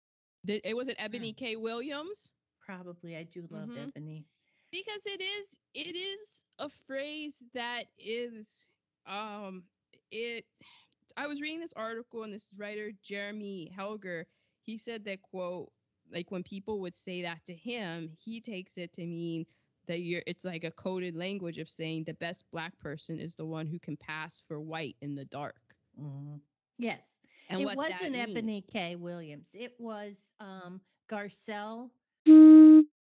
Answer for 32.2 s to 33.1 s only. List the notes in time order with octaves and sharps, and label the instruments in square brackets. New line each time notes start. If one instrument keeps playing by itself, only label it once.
[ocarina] D#4